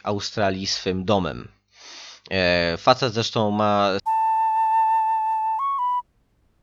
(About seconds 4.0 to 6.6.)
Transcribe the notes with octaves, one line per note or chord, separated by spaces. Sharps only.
A5
C#6
B5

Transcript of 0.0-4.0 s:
Australii swym domem. E, Facet zresztą ma